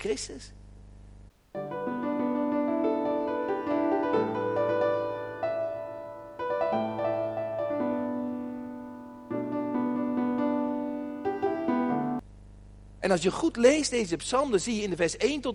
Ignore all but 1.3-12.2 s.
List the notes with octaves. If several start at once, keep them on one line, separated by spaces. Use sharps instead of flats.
D3 G3 D5
B4
B3
D4
B3
D4
D4
E4
A4
D5
B4
G4
D4
E4
G4
B4
A2 G3 A4
B4
D5
B4
D5
E5
B4
D5
E5
A2 A3 G5
D5
E5
E5
D5
D4
B3
B2 A3 D4
D4
B3
D4
B3
D4
G4
G4
E4
B3
D3 A3